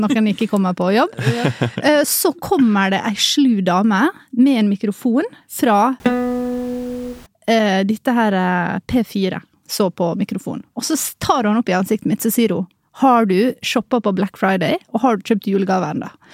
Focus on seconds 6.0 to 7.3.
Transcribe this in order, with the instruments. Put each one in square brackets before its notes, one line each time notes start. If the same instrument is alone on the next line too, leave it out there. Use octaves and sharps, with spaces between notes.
[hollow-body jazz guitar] B3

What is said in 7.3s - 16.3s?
eh, dette her eh, P4. Så på mikrofonen. Og så tar hun opp i ansiktet mitt, så sier hun har du shoppa på Black Friday, og har du kjøpt julegave ennå?